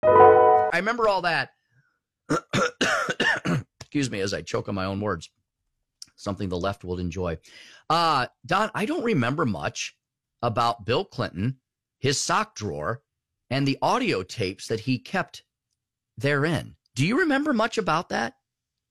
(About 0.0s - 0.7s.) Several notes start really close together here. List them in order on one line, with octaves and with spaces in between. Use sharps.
D#5 B4 A4 B5 F#5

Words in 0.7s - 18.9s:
I remember all that. Excuse me as I choke on my own words. something the left will enjoy. Uh, Don, I don't remember much about Bill Clinton, his sock drawer, and the audio tapes that he kept therein. Do you remember much about that?